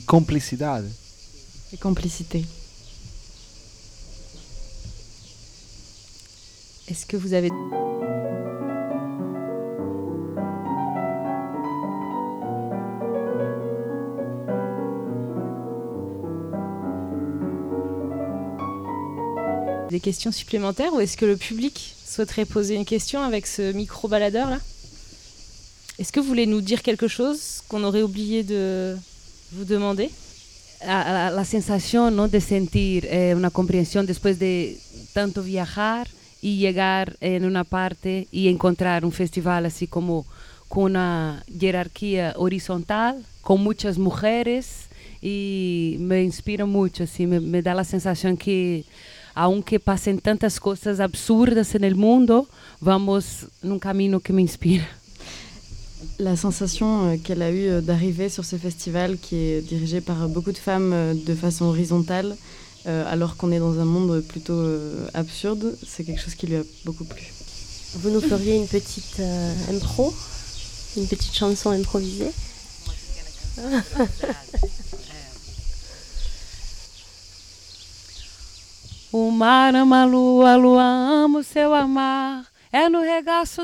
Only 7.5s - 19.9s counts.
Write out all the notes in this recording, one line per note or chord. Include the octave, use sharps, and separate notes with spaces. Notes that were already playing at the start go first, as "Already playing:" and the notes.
Already playing: C#3 F#3 B5
A#3 G5
B2 E5
C#5
F#3
D5
C#4
E5
C#3 D5
F#3
E5
A#3
G2
E3
G3
C#3 A#5
G5
F#5
F#3 E5
C#4 G5
D3 A#5
B5
A#5
G3 B5
A#5
B5
B3 A#5
A#2 F#5
G3 D5
A#3 D5
C#5
B2 B4
C#5
A#3
C#4
B2 C#5
G3 B4
C#4 A#4
B2 A#4
E4
F#3 F#4
A#3
G2
E3
G3
F#2
D3
F#3
F#2 A#4
C#3 D5
E5
D5
G3
G2 C#6
A#5
D3 B5
A#3 A#5
E5
G2 F#5
C#5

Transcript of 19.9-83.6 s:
des questions supplémentaires ou est-ce que le public souhaiterait poser une question avec ce micro-baladeur là? Est-ce que vous voulez nous dire quelque chose qu'on aurait oublié de vous demander? A, la sensación ¿no? de sentir eh, una comprensión después de tanto viajar y llegar en una parte y encontrar un festival así como con una jerarquía horizontal, con muchas mujeres y me inspira mucho, así, me, me da la sensación que aunque pasen tantas cosas absurdas en el mundo, vamos en un camino que me inspira. La sensation euh, qu'elle a eue euh, d'arriver sur ce festival qui est dirigé par beaucoup de femmes euh, de façon horizontale, alors qu'on est dans un monde plutôt absurde, c'est quelque chose qui lui a beaucoup plu. Vous nous feriez une petite impro, une petite chanson improvisée O mar ama a lua, a lua ama o seu amar. É no regaço